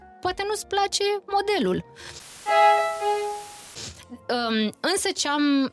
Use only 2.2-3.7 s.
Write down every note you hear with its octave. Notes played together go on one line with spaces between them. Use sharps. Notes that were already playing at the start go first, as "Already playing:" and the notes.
G#4 E5
G#4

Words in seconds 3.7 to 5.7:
Um, însă ce am...